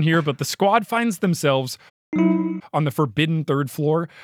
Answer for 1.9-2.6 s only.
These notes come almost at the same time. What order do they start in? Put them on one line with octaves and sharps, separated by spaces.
D#4 F#3 E4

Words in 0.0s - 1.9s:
here, but the squad finds themselves